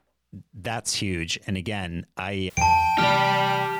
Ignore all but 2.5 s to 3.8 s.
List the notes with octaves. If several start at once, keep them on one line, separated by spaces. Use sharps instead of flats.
E2 G5 A5 D7
C3 E3 A3 G4 D5 F6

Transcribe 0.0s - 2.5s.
that's huge. And again, I